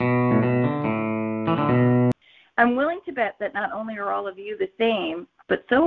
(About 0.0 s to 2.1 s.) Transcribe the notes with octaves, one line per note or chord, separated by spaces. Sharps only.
B2
A2
B2
D3
A2
E3
D3
B2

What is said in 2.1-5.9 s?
I'm willing to bet that not only are all of you the same, but so